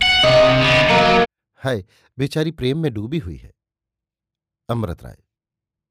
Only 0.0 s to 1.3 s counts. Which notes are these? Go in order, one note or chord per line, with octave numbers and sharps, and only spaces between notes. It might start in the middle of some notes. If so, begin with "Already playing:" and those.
F#5
C3 D#5
D3 B3
F#3 A#3